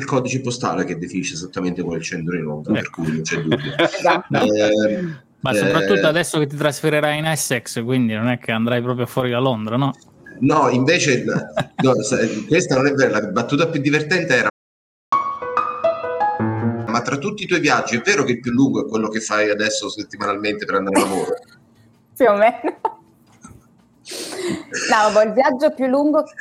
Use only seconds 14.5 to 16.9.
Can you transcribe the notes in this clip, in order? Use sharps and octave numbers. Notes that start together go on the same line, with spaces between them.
C#6
B4
D#6
E5
B4
G#5
A2
A#2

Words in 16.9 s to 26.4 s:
ma tra tutti i tuoi viaggi è vero che il più lungo è quello che fai adesso settimanalmente per andare a lavoro? Più o meno. No, il viaggio più lungo,